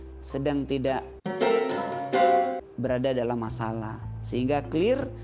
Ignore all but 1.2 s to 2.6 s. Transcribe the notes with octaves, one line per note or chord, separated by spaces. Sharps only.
F#3
C4 A4 A#4 E5 G5 A#5
C#2 G2
C#3
G2 C4 F#4 G4 C5 F5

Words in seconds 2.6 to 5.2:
berada dalam masalah. Sehingga clear